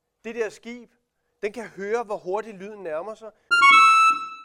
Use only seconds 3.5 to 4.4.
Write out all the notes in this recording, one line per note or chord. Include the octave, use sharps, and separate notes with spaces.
F6
C#6
E6